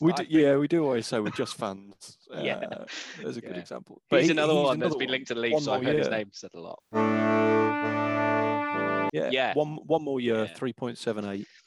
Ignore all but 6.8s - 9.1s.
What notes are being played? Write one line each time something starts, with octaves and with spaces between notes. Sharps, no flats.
A2 A3 D4
A2 A3
A2 E3 G3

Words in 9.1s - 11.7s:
Yeah, yeah. One one more year, yeah. three point seven eight.